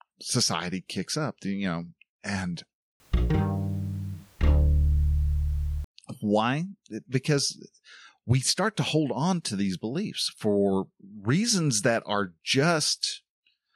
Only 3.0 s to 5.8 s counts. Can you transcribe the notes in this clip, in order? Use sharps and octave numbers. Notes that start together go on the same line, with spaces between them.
A#1
G2 D#3
D1 D2